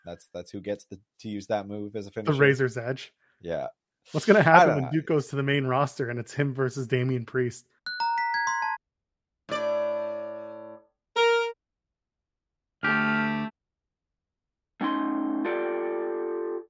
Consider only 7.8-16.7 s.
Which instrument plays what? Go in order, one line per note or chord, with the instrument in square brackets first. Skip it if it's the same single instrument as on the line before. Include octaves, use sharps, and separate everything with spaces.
[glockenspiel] F#6
A#5
B6
G#6
C6
A5
[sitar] A2 D5
[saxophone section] A#4
[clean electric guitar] D2 G4 [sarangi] A3 [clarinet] F6
[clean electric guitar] A3 C#4 D#4 C6
F4 G4 A4 D5